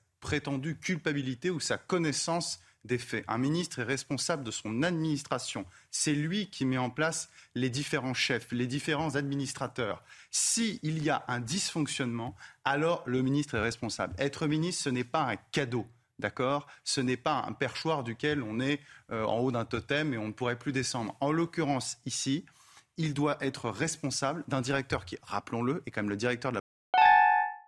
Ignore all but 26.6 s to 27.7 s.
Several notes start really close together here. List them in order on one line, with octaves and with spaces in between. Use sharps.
F#5 A5 G#5 A6